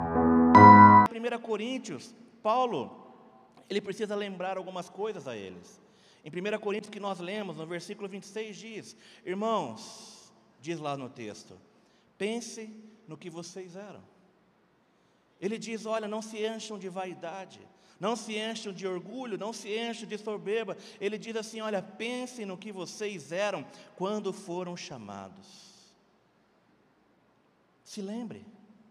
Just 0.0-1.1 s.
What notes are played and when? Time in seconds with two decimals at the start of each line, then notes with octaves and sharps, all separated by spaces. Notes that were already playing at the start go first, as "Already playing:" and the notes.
Already playing: E2
0.15 B3
0.55 G#2 B5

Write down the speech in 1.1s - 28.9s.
1 Coríntios, Paulo, ele precisa lembrar algumas coisas a eles. Em 1 Coríntios que nós lemos, no versículo 26 diz: Irmãos, diz lá no texto, Pense no que vocês eram. Ele diz: olha, não se encham de vaidade, não se encham de orgulho, não se encham de soberba. Ele diz assim: olha, pensem no que vocês eram quando foram chamados. Se lembre,